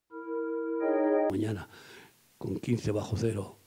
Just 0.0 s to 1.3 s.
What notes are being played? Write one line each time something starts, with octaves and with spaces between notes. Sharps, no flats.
E4 A#4
D#4 G#4 C#5 D#5 G5